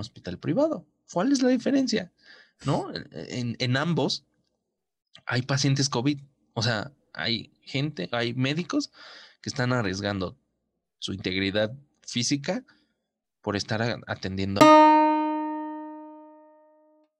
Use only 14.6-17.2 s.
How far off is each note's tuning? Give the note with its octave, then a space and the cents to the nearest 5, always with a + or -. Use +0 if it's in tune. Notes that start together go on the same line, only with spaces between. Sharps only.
D#4 -25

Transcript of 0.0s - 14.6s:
hospital privado. ¿Cuál es la diferencia? ¿No? En, en ambos hay pacientes COVID. O sea, hay gente, hay médicos que están arriesgando su integridad física por estar atendiendo